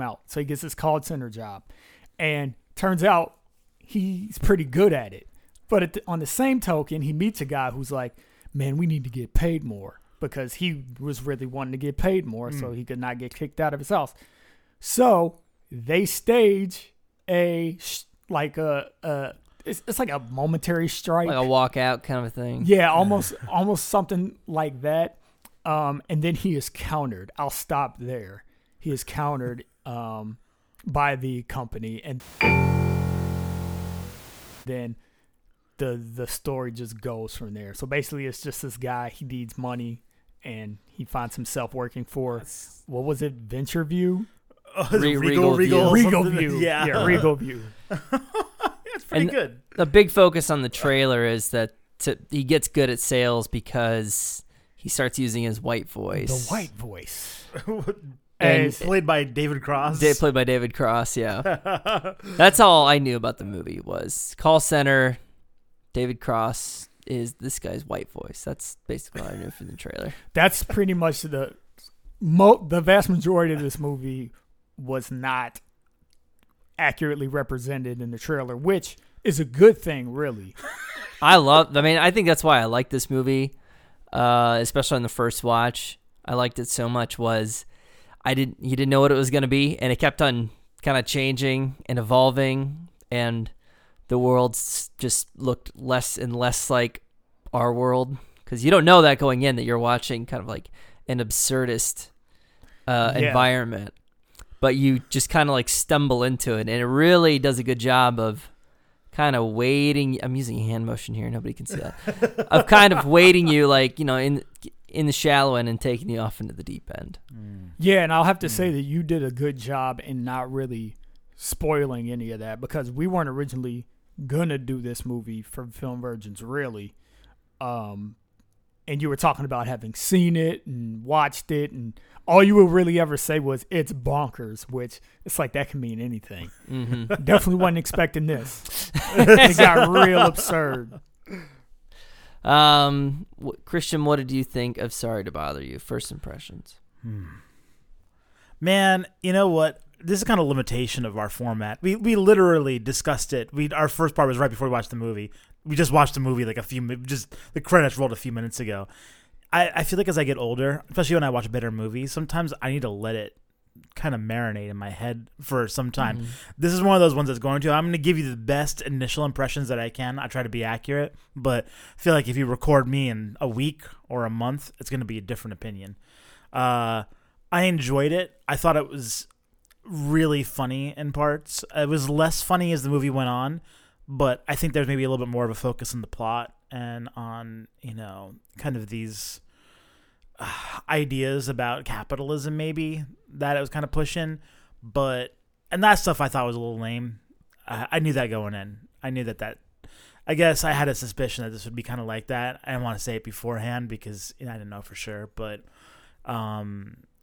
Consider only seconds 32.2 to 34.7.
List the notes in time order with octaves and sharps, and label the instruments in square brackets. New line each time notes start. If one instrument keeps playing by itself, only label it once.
[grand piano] F1 A5 D7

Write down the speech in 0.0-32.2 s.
out. So he gets this call center job, and turns out he's pretty good at it. But at the, on the same token, he meets a guy who's like, "Man, we need to get paid more," because he was really wanting to get paid more, so hmm. he could not get kicked out of his house. So they stage a like a, a it's, it's like a momentary strike. Like a walkout kind of thing. yeah, almost almost something like that. Um, and then he is countered. I'll stop there. He is countered um, by the company, and